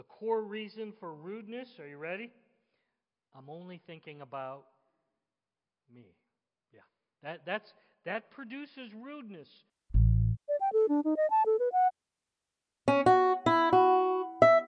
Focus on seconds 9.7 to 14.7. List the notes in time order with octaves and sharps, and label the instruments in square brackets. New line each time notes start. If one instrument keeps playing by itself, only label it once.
[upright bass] A1
[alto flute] D5
G5
A4
D4
D#4
D#5
A5
A4
B4
F#5
[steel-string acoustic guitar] C#4
F#4
E4
F#4
E5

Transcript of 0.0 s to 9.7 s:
core reason for rudeness, are you ready? I'm only thinking about me. Yeah. That, that's, that produces rudeness